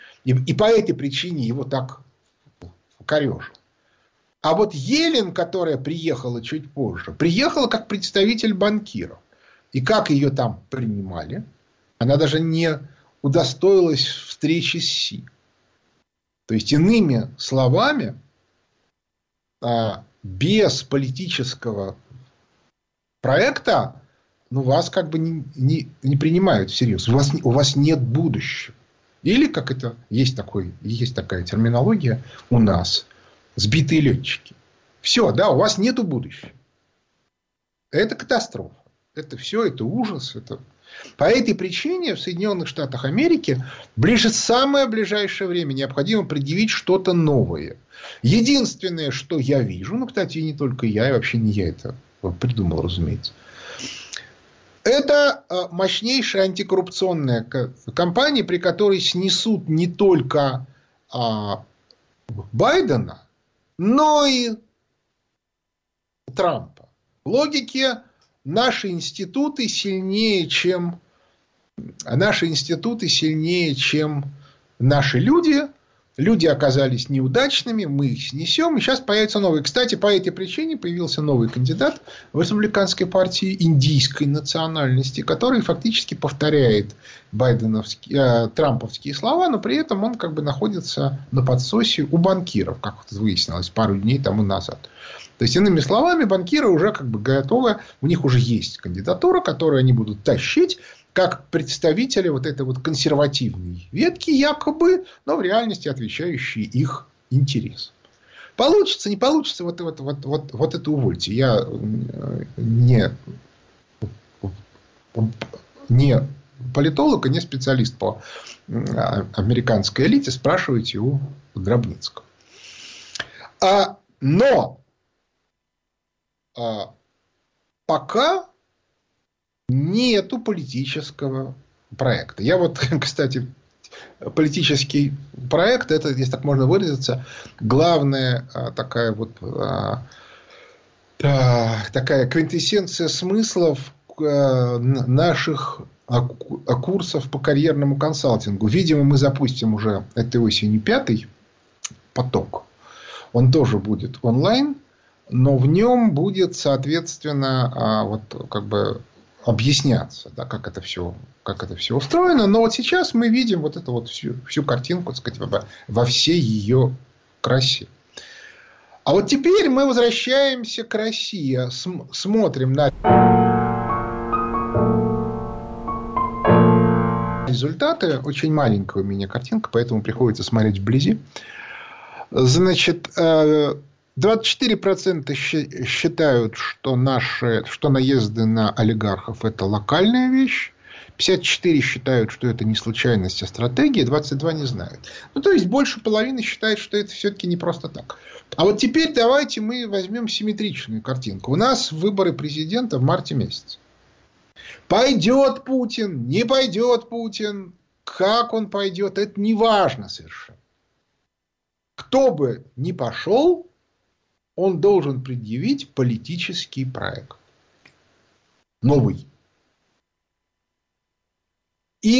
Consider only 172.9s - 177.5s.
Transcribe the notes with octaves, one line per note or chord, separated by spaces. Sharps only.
A#2 F#3 A3 F#5
C#6
D#6
C#6
A#2 F#3 A3
C#6
C6
A#2 F3 A3 C#5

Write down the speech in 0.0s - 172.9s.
И, и по этой причине его так корежил. А вот Елен, которая приехала чуть позже, приехала как представитель банкиров. И как ее там принимали? Она даже не удостоилась встречи с Си. То есть, иными словами, а, без политического проекта ну, вас как бы не, не, не принимают всерьез. У вас, у вас нет будущего. Или, как это есть, такой, есть такая терминология у нас, сбитые летчики. Все, да, у вас нету будущего. Это катастрофа. Это все, это ужас. Это... По этой причине в Соединенных Штатах Америки ближе самое ближайшее время необходимо предъявить что-то новое. Единственное, что я вижу, ну, кстати, и не только я, и вообще не я это придумал, разумеется, это а, мощнейшая антикоррупционная кампания, при которой снесут не только а, Байдена, но и Трампа. логике наши институты сильнее, чем наши институты сильнее, чем наши люди, Люди оказались неудачными, мы их снесем, и сейчас появится новый. Кстати, по этой причине появился новый кандидат в республиканской партии индийской национальности, который фактически повторяет байденовские, э, трамповские слова, но при этом он как бы находится на подсосе у банкиров, как выяснилось пару дней тому назад. То есть, иными словами, банкиры уже как бы готовы, у них уже есть кандидатура, которую они будут тащить, как представители вот этой вот консервативной ветки якобы, но в реальности отвечающие их интересам. Получится, не получится, вот, вот, вот, вот, вот это увольте. Я э, не, не политолог и не специалист по американской элите, спрашивайте у Дробницкого. А, но а, пока нету политического проекта. Я вот, кстати, политический проект, это, если так можно выразиться, главная а, такая вот а, такая квинтэссенция смыслов а, наших курсов по карьерному консалтингу. Видимо, мы запустим уже этой осенью пятый поток. Он тоже будет онлайн, но в нем будет, соответственно, вот как бы объясняться, да, как это все, как это все устроено. Но вот сейчас мы видим вот эту вот всю, всю картинку, так сказать, во, всей ее красе. А вот теперь мы возвращаемся к России, смотрим на